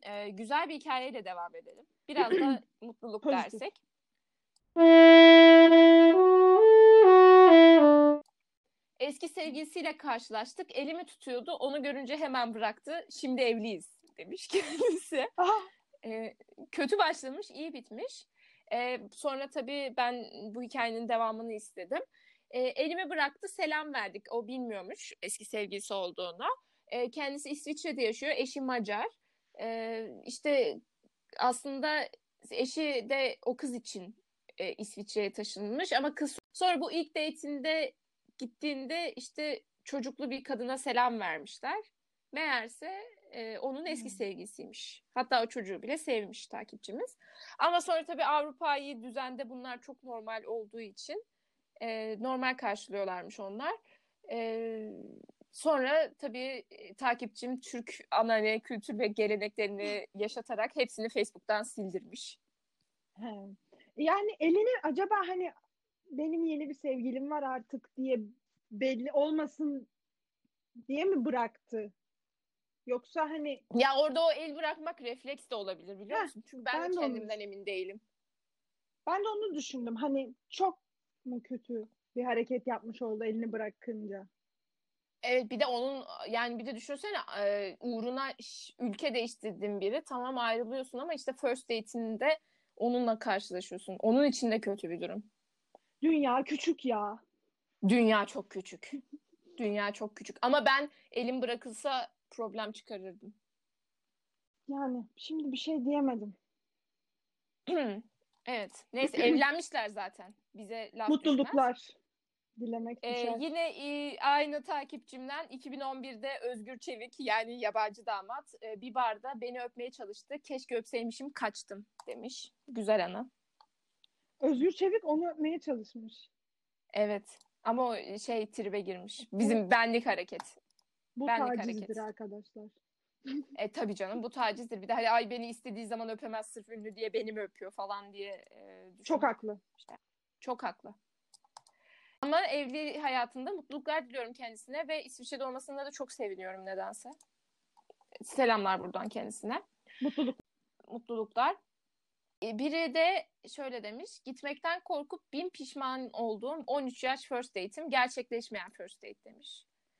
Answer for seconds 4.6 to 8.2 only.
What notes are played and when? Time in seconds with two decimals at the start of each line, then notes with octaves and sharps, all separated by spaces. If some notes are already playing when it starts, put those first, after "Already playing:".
4.77 E4
5.68 E4
6.13 F#4
6.58 A4
7.03 F#4
7.48 E4
7.79 D4